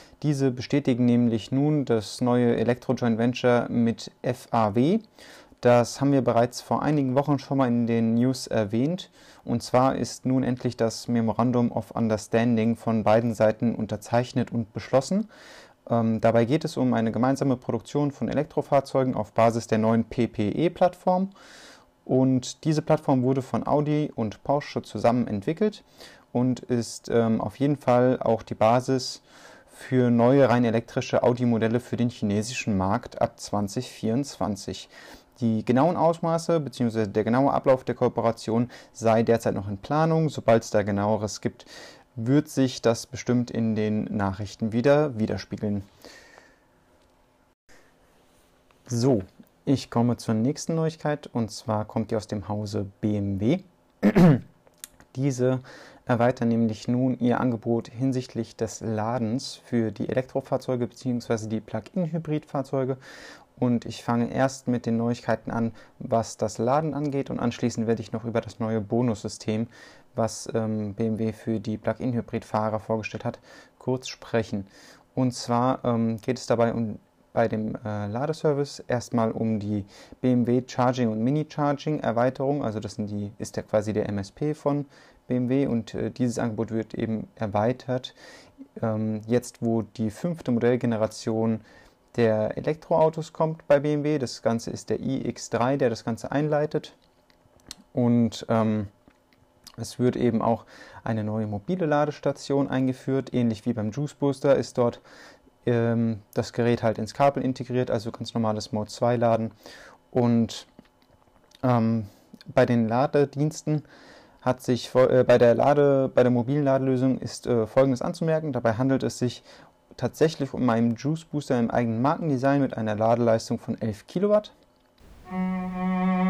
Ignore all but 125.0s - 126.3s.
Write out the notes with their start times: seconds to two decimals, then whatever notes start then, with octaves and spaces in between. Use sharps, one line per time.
125.27 F#3
125.72 F#3